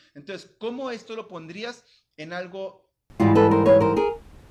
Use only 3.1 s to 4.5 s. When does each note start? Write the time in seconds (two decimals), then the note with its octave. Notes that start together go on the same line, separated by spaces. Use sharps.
3.20 G#2 E3 G3 F4 G4
3.35 A4 B4
3.51 A#4 C5
3.66 B4 C#5
3.80 A#4 C5
3.96 G#4 A#4